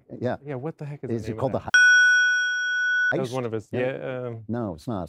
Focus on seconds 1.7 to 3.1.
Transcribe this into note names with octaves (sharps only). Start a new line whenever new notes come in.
F#6